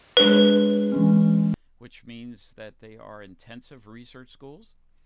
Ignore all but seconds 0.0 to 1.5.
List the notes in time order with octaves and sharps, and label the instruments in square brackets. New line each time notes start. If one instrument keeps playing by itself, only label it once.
[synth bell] G#3 D4 G#4 C#5 [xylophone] B4
[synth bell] E3 G#3 C#4